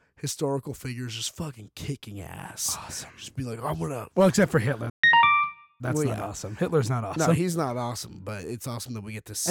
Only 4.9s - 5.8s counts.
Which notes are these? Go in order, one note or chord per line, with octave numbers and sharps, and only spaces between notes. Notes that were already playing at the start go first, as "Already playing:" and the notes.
A#6
A#5
D6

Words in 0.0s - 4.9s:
historical figures just fucking kicking ass. awesome. Just be like, I'm gonna. Well, except for Hitler.